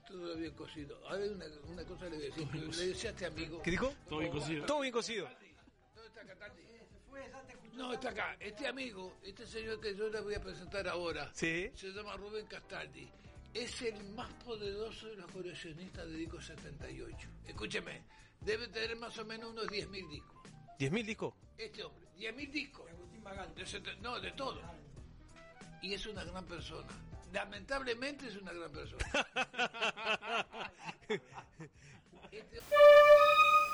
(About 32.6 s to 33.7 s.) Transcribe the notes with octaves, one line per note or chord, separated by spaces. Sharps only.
D5
D#6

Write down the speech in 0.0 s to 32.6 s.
Todo bien cocido. Ahora una, una cosa le voy a decir. Le decía a este amigo. ¿Qué dijo? Todo bien cocido. Todo bien cocido. No, está acá. Este amigo, este señor que yo le voy a presentar ahora, Sí. se llama Rubén Castaldi. Es el más poderoso de los coleccionistas de discos 78. Escúcheme, debe tener más o menos unos 10.000 discos. ¿10.000 discos? Este hombre, 10.000 discos. De Agustín Magal. De no, de todo. Y es una gran persona. Lamentablemente es una gran persona. Este